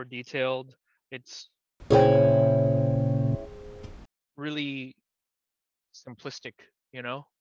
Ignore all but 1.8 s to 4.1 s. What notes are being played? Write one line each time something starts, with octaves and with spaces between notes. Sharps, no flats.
A#2 C#3 C#4 E4 G#4 C5 C#5 G5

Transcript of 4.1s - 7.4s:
really simplistic, you know,